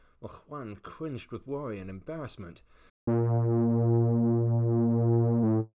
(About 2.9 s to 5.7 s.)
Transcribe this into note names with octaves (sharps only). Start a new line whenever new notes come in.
A#2
A2